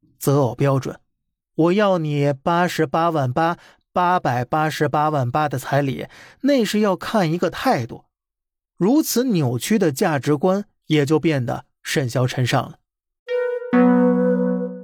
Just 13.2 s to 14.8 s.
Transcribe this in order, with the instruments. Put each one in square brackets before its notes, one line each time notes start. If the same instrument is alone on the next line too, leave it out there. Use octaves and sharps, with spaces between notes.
[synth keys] A#4 [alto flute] B4
[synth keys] F#3 B3 [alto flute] B4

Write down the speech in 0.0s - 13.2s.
择偶标准。我要你八十八万八八百八十八万八的彩礼，那是要看一个态度。如此扭曲的价值观也就变得甚嚣尘上了。